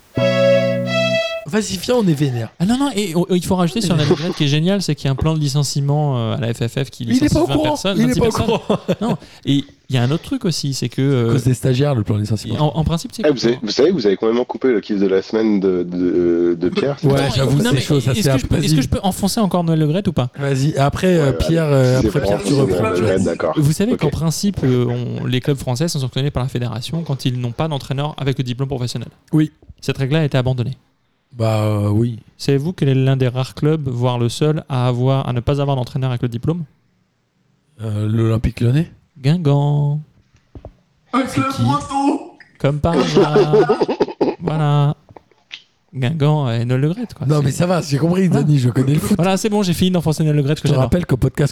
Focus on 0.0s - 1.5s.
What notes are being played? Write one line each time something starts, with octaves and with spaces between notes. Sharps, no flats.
B2 F#3 C#5 E5
E5